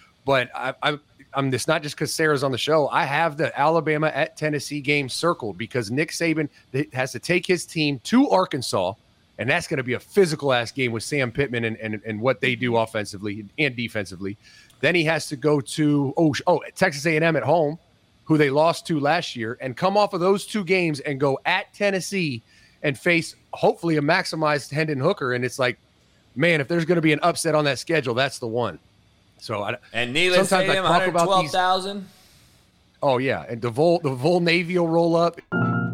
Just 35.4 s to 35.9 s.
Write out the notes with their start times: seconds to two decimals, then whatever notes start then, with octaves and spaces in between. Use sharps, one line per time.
35.52 C2 A#2 F3 F6
35.62 E6
35.73 F6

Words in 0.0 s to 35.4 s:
but I, I, I'm this not just because Sarah's on the show. I have the Alabama at Tennessee game circled because Nick Saban has to take his team to Arkansas, and that's going to be a physical ass game with Sam Pittman and, and and what they do offensively and defensively. Then he has to go to oh oh Texas A&M at home, who they lost to last year, and come off of those two games and go at Tennessee and face hopefully a maximized Hendon Hooker. And it's like, man, if there's going to be an upset on that schedule, that's the one. So I, and Neyland sometimes I Stadium, talk about these- 112,000. oh yeah, and the Vol the Vol Navy will roll up.